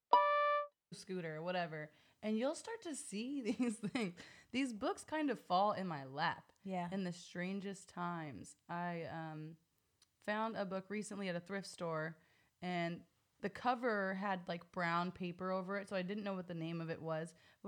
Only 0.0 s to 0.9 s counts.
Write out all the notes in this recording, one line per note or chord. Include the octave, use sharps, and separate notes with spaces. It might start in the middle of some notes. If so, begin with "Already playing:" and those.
D5 B5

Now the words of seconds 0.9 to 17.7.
scooter or whatever and you'll start to see these things. These books kind of fall in my lap Yeah. in the strangest times. I um found a book recently at a thrift store and the cover had like brown paper over it so i didn't know what the name of it was but